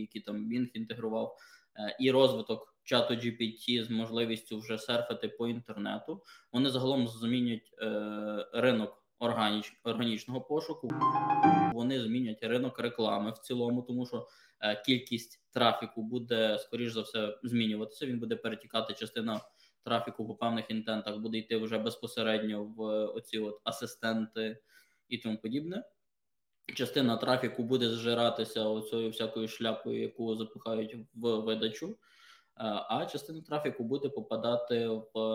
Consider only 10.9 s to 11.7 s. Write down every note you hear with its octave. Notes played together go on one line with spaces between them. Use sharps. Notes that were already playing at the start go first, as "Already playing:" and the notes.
Already playing: D2 C3 D#3
C6
G#5
G#5
A#1 G#2 D#3 G5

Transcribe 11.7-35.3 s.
Вони змінять ринок реклами в цілому, тому що е, кількість трафіку буде скоріш за все змінюватися. Він буде перетікати частина трафіку по певних інтентах буде йти вже безпосередньо в оці от асистенти і тому подібне. Частина трафіку буде зжиратися оцею всякою шляпою, яку запихають в видачу, е, а частина трафіку буде попадати в,